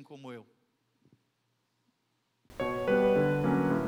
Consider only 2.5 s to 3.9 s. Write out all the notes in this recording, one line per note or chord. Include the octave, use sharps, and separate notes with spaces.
B2 C#5
G3 B3 B4
D3
F#3 A#3 C#4
A2